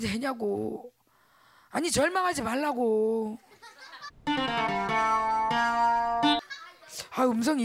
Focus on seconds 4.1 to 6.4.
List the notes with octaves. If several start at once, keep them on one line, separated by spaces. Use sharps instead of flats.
D4
C4
A#3
A3
G3
A3
A#3
D4